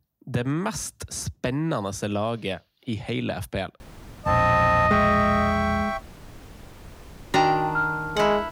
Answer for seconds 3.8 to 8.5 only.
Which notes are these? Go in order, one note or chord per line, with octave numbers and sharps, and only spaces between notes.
E1 A#1 C4 D#5 A5
G#3 E5 G5 C#6
D#3 D4 F#4 G5 A#5
F6
G#3 E4 F#5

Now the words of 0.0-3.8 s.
det mest spennende laget i hele FPL.